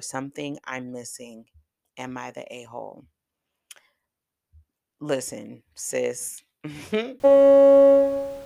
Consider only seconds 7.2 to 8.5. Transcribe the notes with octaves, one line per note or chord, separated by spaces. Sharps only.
C#4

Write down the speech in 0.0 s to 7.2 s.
something I'm missing? Am I the a hole? Listen, sis.